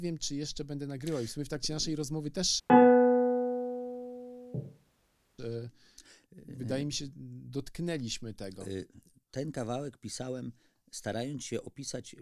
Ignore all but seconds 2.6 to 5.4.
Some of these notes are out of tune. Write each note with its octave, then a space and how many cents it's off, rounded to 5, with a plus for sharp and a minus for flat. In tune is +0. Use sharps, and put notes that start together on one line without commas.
B3 +0 G#5 +45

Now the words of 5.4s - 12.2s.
e, wydaje mi się, dotknęliśmy tego. Y, Ten kawałek pisałem starając się opisać